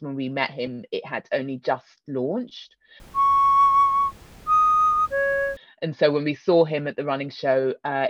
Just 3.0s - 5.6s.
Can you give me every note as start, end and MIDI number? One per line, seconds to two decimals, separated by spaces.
3.15 4.08 85
4.48 5.05 87
5.11 5.52 73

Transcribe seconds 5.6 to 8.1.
and so when we saw him at the running show uh,